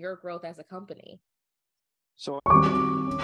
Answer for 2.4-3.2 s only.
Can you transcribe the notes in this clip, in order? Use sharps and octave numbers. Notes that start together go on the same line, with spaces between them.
C#6
D#3 G3 C4 D6
C#4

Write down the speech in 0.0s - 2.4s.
your growth as a company? So,